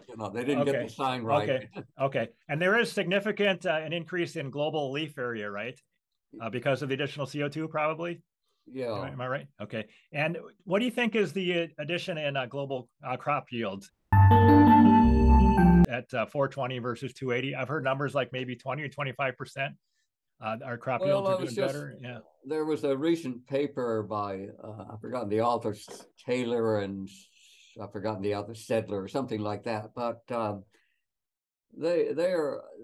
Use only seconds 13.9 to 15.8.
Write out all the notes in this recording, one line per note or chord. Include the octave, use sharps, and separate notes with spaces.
G2 A5
A#3 A5
D4 A5
A#3 A5
G3
C2
C2
G3
F3 G5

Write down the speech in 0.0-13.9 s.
You know, they didn't get the sign right. Okay. Okay. And there is significant uh, an increase in global leaf area, right? Uh, because of the additional CO2, probably. Am I, Yeah. am I right? Okay. And what do you think is the uh, addition in uh, global uh, crop yields